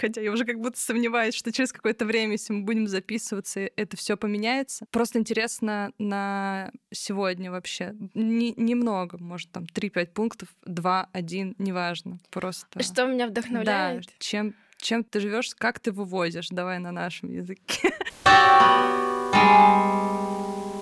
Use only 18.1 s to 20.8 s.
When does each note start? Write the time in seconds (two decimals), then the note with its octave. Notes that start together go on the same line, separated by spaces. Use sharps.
18.26 F#4 G4 C#5 D5 E5 G5
18.60 B3
19.33 G3 G#3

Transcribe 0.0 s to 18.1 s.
хотя я уже как будто сомневаюсь, что через какое-то время, если мы будем записываться, это все поменяется. Просто интересно на сегодня вообще. Немного, может, там 3-5 пунктов, 2, 1, неважно. Просто... Что меня вдохновляет? Да, чем чем ты живешь, как ты вывозишь, давай на нашем языке.